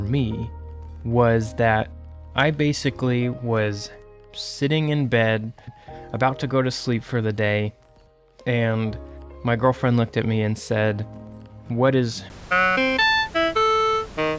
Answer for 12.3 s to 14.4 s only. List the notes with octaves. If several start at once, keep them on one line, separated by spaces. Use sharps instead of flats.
F#3
C4
A5
E4
A4
D#3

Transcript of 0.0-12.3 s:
me was that I basically was sitting in bed, about to go to sleep for the day, and my girlfriend looked at me and said, "What is